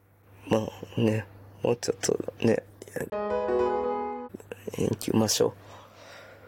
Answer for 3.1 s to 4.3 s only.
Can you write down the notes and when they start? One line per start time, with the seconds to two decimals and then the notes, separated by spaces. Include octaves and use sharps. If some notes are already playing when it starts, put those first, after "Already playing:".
3.12 G#3 D#5
3.30 B4
3.48 B3 F#4
3.59 B4
3.66 G#4
3.83 B3 G#4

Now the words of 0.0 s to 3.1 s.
まあね、もうちょっとね、